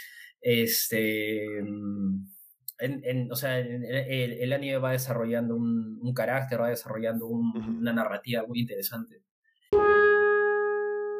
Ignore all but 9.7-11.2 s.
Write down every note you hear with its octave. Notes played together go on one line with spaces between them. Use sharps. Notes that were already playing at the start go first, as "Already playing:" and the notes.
G#4